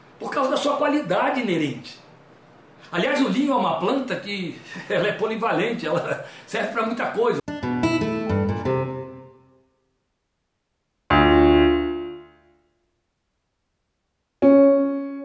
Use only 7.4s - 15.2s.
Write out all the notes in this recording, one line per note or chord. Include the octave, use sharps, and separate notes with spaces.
D4
B2
E4
A3
G2
A#2
C3
D2 F4
C#4